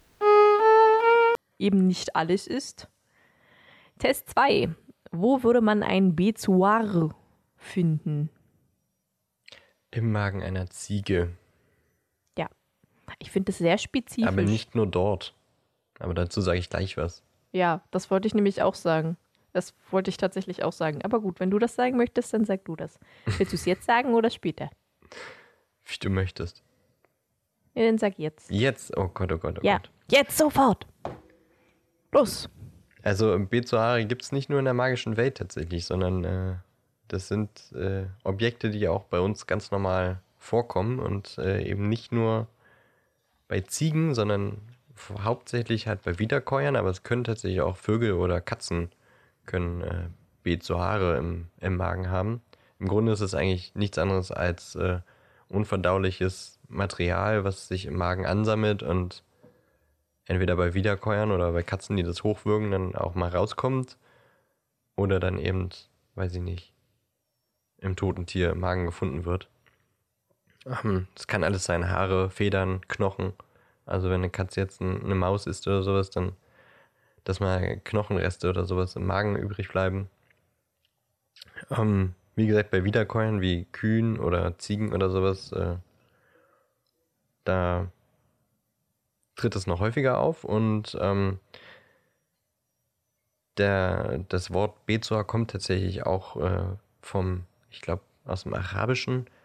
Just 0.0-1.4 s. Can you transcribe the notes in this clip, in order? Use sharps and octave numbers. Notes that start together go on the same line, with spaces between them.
G#4
A4
A#4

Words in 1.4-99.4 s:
eben nicht alles ist. Test 2. Wo würde man ein Bezoar finden? Im Magen einer Ziege. Ich finde das sehr spezifisch. Aber nicht nur dort. Aber dazu sage ich gleich was. Ja, das wollte ich nämlich auch sagen. Das wollte ich tatsächlich auch sagen. Aber gut, wenn du das sagen möchtest, dann sag du das. Willst du es jetzt sagen oder später? Wie du möchtest. Ja, dann sag jetzt. Jetzt? Oh Gott, oh Gott, oh ja, Gott. jetzt sofort. Los. Also Bezoari gibt es nicht nur in der magischen Welt tatsächlich, sondern äh, das sind äh, Objekte, die auch bei uns ganz normal vorkommen und äh, eben nicht nur bei Ziegen, sondern hauptsächlich halt bei Wiederkäuern, aber es können tatsächlich auch Vögel oder Katzen können äh, Bezoare im, im Magen haben. Im Grunde ist es eigentlich nichts anderes als äh, unverdauliches Material, was sich im Magen ansammelt und entweder bei Wiederkäuern oder bei Katzen, die das hochwürgen, dann auch mal rauskommt. Oder dann eben, weiß ich nicht, im toten Tier im Magen gefunden wird. Ähm, das kann alles sein, Haare, Federn, Knochen. Also wenn eine Katze jetzt eine Maus isst oder sowas, dann dass mal Knochenreste oder sowas im Magen übrig bleiben. Ähm, wie gesagt, bei Wiederkäuern wie Kühen oder Ziegen oder sowas, äh, da tritt es noch häufiger auf und ähm, der, das Wort Bezor kommt tatsächlich auch äh, vom, ich glaube, aus dem Arabischen